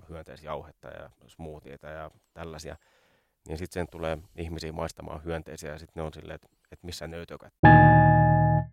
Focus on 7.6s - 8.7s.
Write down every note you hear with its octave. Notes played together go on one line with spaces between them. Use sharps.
D2 A#2 D#3 D#5 G#5 A6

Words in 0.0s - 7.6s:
on hyönteisjauhetta ja smoothieita ja tällaisia, niin sitten sen tulee ihmisiä maistamaan hyönteisiä ja sitten ne on silleen, että, että missä ne ötökät